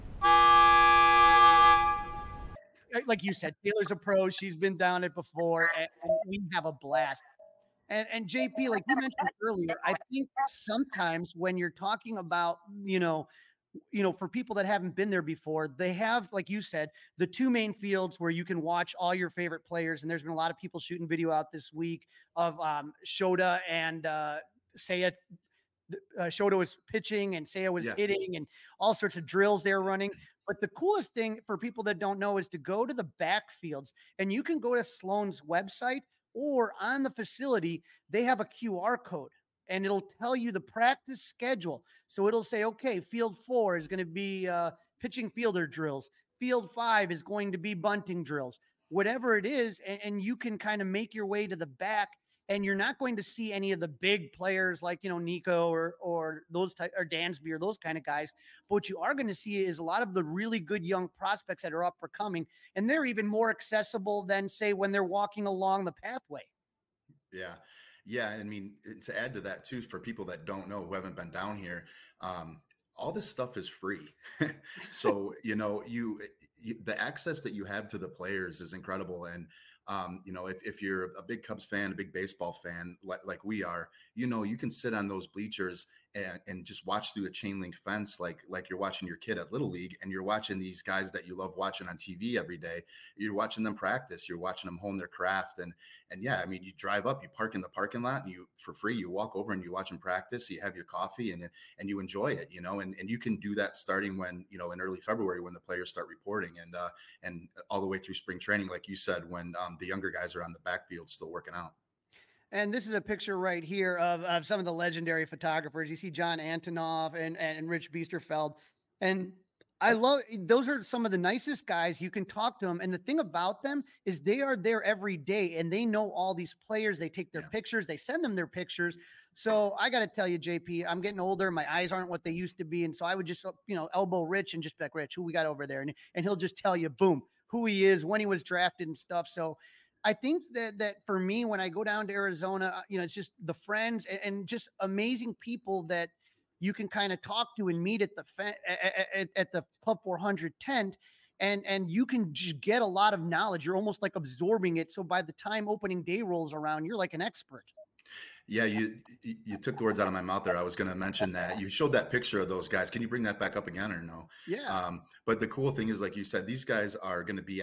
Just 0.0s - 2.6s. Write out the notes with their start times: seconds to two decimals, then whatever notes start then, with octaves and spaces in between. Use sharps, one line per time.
0.24 G#5 D6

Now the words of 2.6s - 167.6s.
eh, like you said, Taylor's a pro. She's been down it before, and, and we have a blast. And, and JP, like you mentioned earlier, I think sometimes when you're talking about, you know, you know, for people that haven't been there before, they have, like you said, the two main fields where you can watch all your favorite players. And there's been a lot of people shooting video out this week of um, Shota and uh, Seiya. Uh, Shota was pitching and Seiya was yeah. hitting and all sorts of drills they're running. But the coolest thing for people that don't know is to go to the backfields and you can go to Sloan's website or on the facility, they have a QR code and it'll tell you the practice schedule. So it'll say, okay, field four is going to be uh, pitching fielder drills, field five is going to be bunting drills, whatever it is. And, and you can kind of make your way to the back. And you're not going to see any of the big players like you know Nico or or those type or Dansby or those kind of guys. But what you are going to see is a lot of the really good young prospects that are up for coming, and they're even more accessible than say when they're walking along the pathway. Yeah. Yeah, I mean, to add to that too, for people that don't know who haven't been down here, um, all this stuff is free. so you know, you, you, the access that you have to the players is incredible, and um, you know, if, if you're a big Cubs fan, a big baseball fan, like, like we are, you know, you can sit on those bleachers and, and just watch through a chain link fence like like you're watching your kid at little league and you're watching these guys that you love watching on tv every day you're watching them practice you're watching them hone their craft. And and yeah i mean you drive up you park in the parking lot and you for free you walk over and you watch them practice you have your coffee and and you enjoy it you know and and you can do that starting when you know in early february when the players start reporting and uh and all the way through spring training like you said when um, the younger guys are on the backfield still working out and this is a picture right here of, of some of the legendary photographers. You see John Antonoff and, and Rich Biesterfeld. And I love those are some of the nicest guys. You can talk to them. And the thing about them is they are there every day and they know all these players. They take their yeah. pictures, they send them their pictures. So I got to tell you, JP, I'm getting older. My eyes aren't what they used to be. And so I would just, you know, elbow Rich and just be like, Rich, who we got over there? And, and he'll just tell you, boom, who he is, when he was drafted and stuff. So I think that that for me, when I go down to Arizona, uh, you know, it's just the friends and, and just amazing people that you can kind of talk to and meet at the fe- at, at, the Club 400 tent, and and you can just get a lot of knowledge. You're almost like absorbing it. So by the time opening day rolls around, you're like an expert. Yeah, you you took the words out of my mouth there. I was going to mention that you showed that picture of those guys. Can you bring that back up again or no? Yeah. Um, but the cool thing is, like you said, these guys are going to be